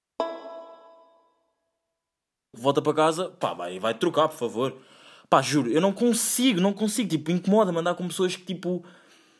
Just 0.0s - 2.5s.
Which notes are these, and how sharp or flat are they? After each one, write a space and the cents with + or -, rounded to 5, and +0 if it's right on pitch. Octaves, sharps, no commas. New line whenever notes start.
E4 +15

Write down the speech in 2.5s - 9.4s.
Volta para casa, pá, vai, vai trocar, por favor. Pá, juro, eu não consigo, não consigo. Tipo, incomoda-me andar com pessoas que, tipo,